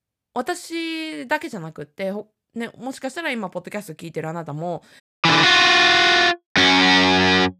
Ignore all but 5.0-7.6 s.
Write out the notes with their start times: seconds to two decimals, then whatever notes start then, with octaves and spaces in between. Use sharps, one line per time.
5.25 D3 E3
5.43 F4 F#4
6.57 F#2 C#4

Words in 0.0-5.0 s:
私だけじゃなくってね、もしかしたら今ポッドキャスト聞いてるあなたも